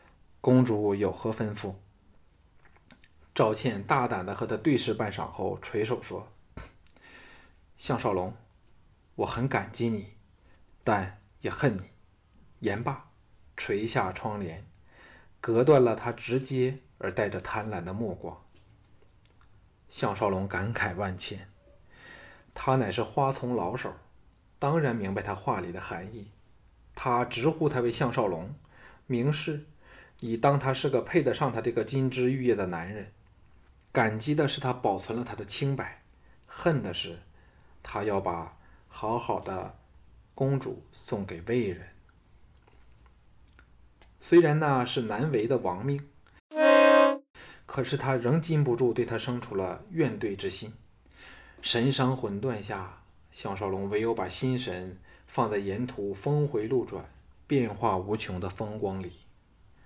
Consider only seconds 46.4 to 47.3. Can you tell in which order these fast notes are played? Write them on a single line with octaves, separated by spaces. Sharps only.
D#4 C#4 C5